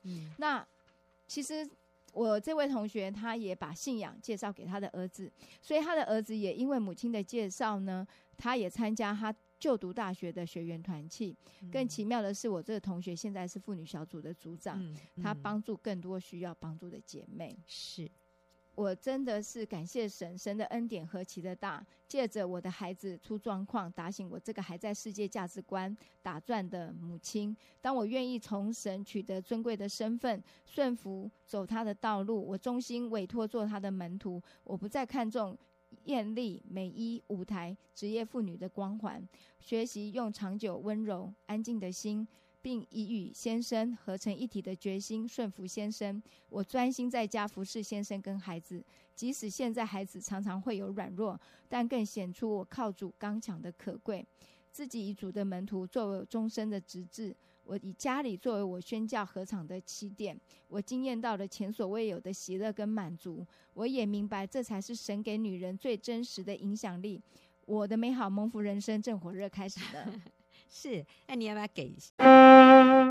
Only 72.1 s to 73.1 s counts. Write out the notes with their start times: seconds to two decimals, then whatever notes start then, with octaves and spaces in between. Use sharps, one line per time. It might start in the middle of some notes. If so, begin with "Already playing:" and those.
72.21 C4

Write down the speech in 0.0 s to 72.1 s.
嗯。那其实我这位同学，他也把信仰介绍给他的儿子，所以他的儿子也因为母亲的介绍呢，他也参加他就读大学的学员团契。更奇妙的是，我这个同学现在是妇女小组的组长，他帮助更多需要帮助的姐妹。是。我真的是感谢神，神的恩典何其的大！借着我的孩子出状况，打醒我这个还在世界价值观打转的母亲。当我愿意从神取得尊贵的身份，顺服走他的道路，我衷心委托做他的门徒。我不再看重艳丽、美衣、舞台、职业妇女的光环，学习用长久、温柔、安静的心。并以与先生合成一体的决心顺服先生。我专心在家服侍先生跟孩子，即使现在孩子常常会有软弱，但更显出我靠主刚强的可贵。自己以主的门徒作为终身的职志，我以家里作为我宣教合场的起点。我惊艳到了前所未有的喜乐跟满足。我也明白，这才是神给女人最真实的影响力。我的美好蒙福人生正火热开始了。是，那你要不要给